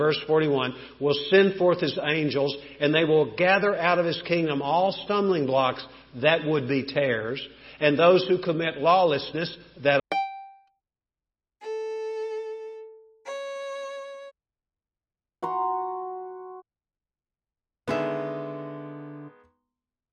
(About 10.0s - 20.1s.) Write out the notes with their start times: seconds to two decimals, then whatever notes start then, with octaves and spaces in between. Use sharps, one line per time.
10.12 G5
11.62 A4
13.26 C#5
15.42 F#4 A#5 C6
17.88 D3 D#3 G#3 B3 G#4 E5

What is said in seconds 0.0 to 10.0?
verse 41, will send forth His angels and they will gather out of His kingdom all stumbling blocks that would be tares and those who commit lawlessness that